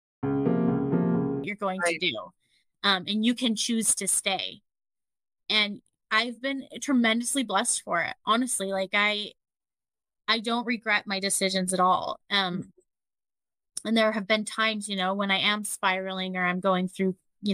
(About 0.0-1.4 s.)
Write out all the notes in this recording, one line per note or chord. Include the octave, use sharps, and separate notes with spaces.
C#2
C3 F3 A#3
C#2
C3 F3 A#3
C#2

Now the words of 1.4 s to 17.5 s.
you're going right. to do, um, and you can choose to stay. And I've been tremendously blessed for it. Honestly, like I, I don't regret my decisions at all. Um, and there have been times you know when i am spiraling or i'm going through you